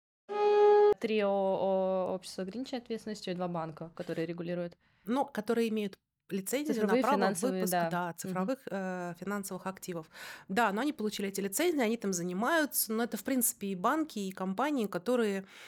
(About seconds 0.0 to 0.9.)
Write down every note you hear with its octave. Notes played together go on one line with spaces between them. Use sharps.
G#4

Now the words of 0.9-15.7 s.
три общества ограниченной ответственностью и два банка, которые регулируют. Но которые имеют лицензию цифровые на право выпуска да. Да, цифровых угу. э, финансовых активов. Да, но они получили эти лицензии, они там занимаются, но это, в принципе, и банки, и компании, которые